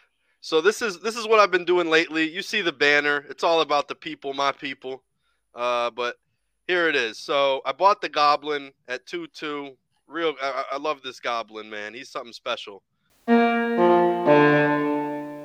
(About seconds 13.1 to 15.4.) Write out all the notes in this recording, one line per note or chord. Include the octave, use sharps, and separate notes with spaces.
A#3
F3
D3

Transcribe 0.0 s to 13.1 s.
So this is this is what I've been doing lately. You see the banner. It's all about the people, my people. Uh, but here it is. So I bought the goblin at two two. Real, I, I I love this goblin, man. He's something special.